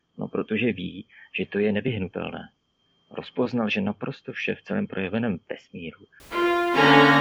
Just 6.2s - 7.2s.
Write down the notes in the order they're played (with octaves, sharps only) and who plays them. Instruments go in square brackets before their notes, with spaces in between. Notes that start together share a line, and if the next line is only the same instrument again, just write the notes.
[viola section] F4
D3 A#3 C#4 F5 G#5 A#5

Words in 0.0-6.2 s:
No protože ví, že to je nevyhnutelné. Rozpoznal, že naprosto vše v celém projeveném vesmíru